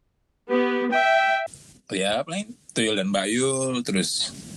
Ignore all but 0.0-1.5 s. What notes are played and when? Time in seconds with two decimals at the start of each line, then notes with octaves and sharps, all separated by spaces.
0.50 B3 G4
0.92 E5 G5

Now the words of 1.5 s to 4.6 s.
Oh ya, paling Tuyul dan Bayul terus